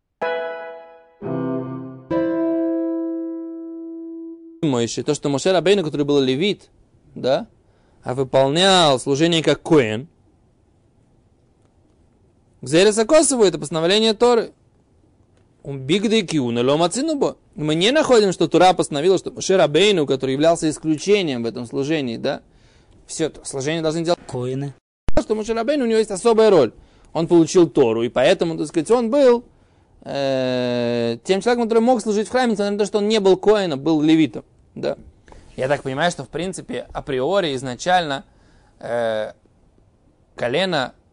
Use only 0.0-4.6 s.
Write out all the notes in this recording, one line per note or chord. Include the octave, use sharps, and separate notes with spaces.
B4 E5 G#5
C3 E3 F4 G4
E4 C5 D5 E5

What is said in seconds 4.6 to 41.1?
Мойши, то, что Моше Рабейну, который был левит, да, а выполнял служение как Коэн, Гзереса Косову это постановление Торы. Мы не находим, что Тура постановила, что Моше Рабейну, который являлся исключением в этом служении, да, все это служение должны делать Коины. Что Моше Рабейну, у него есть особая роль. Он получил Тору, и поэтому, так сказать, он был э, тем человеком, который мог служить в храме, несмотря на то, что он не был коином, был левитом. Да. Я так понимаю, что в принципе априори изначально э, колено